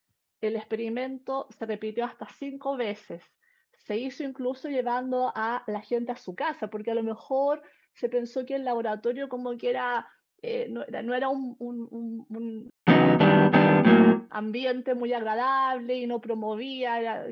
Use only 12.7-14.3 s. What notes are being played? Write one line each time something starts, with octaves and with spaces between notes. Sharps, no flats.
E2 C#3 F#3 B3 D#4
F#2 D#3 G3 B3 D4
F#2 D#3 G3 B3 D4
A2 F#3 A#3